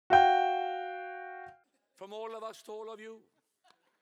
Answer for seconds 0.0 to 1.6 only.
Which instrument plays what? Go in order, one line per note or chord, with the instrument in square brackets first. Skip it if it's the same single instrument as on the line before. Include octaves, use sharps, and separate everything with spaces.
[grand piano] F#4 F5 G5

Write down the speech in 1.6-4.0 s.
From all of us to all of you.